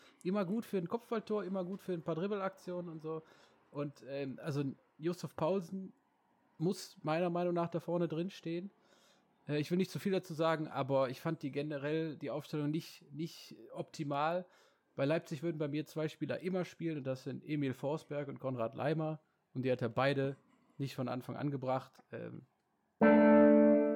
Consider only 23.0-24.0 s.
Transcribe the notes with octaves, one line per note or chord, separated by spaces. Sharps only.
A3 D4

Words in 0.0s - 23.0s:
immer gut für ein Kopfballtor, immer gut für ein paar Dribbelaktionen und so. Und ähm, also Josef Paulsen muss meiner Meinung nach da vorne drin stehen. Äh, ich will nicht zu viel dazu sagen, aber ich fand die generell die Aufstellung nicht, nicht optimal. Bei Leipzig würden bei mir zwei Spieler immer spielen und das sind Emil Forsberg und Konrad Leimer. Und die hat er beide nicht von Anfang an gebracht. Ähm,